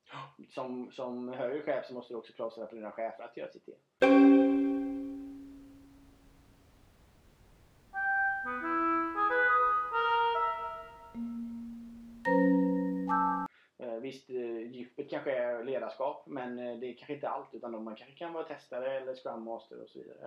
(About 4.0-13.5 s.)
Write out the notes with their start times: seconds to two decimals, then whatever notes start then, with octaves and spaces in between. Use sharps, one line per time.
4.02 C#4 G4 C5 G5
7.95 G5
8.45 B3
8.63 E4
9.16 G#4
9.30 B4
9.49 D#6
9.93 A#4
10.35 E5
11.15 A#3
12.25 F#3 C#4 B4 C5 A#5 A#6
13.07 G#5 A5 D6 E6 G6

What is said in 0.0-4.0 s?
Som, som högre chef så måste du också kravställa på dina chefer att göra sitt.